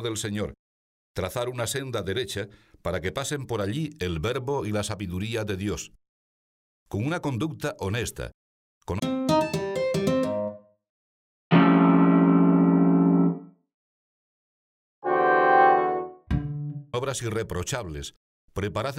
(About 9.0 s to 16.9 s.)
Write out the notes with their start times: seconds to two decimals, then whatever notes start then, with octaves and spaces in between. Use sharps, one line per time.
9.02 C4
9.29 D#4
9.41 A5
9.53 G3
9.76 C5
9.94 G3
10.07 C4
10.23 G#2
11.52 F3 G3 A3 C4 C#4 E4
15.05 E2 D3 F#4 G4 C5 G5
16.31 D3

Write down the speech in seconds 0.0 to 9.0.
del Señor, trazar una senda derecha para que pasen por allí el verbo y la sabiduría de Dios. Con una conducta honesta, con